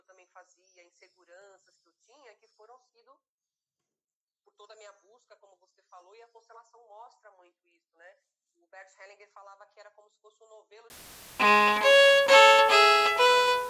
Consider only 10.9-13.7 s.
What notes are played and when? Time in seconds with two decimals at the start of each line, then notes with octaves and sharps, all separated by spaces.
11.39 G#3
11.83 C#5
12.28 A4 C#5
12.69 G#4 E5
13.18 B4